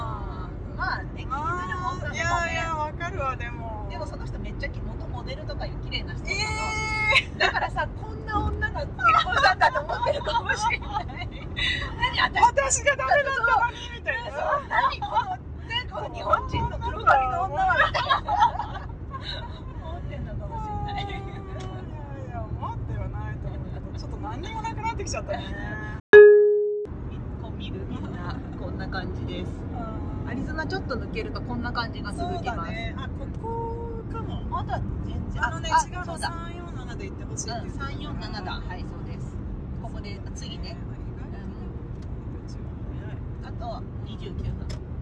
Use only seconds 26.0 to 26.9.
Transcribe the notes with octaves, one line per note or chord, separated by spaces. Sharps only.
G#4